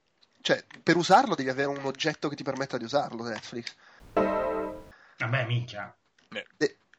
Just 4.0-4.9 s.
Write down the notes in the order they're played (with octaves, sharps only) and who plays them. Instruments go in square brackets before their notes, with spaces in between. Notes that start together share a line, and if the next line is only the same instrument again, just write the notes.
[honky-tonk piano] G3 D#4 A4 C5 D#5 E5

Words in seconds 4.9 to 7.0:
Vabbè, minchia. Eh.